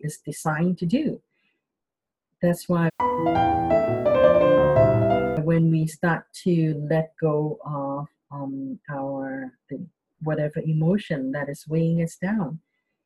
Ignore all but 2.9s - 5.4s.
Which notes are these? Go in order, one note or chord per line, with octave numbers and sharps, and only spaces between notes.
B3 B5
E3
F5
E2 G5
E2
A3 E5
B2
E1 D5
C5
F3 D5
D5
D3 C5
D2
C2 E5
C2
E5
B3 F5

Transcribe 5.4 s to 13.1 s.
when we start to let go of um, our whatever emotion that is weighing us down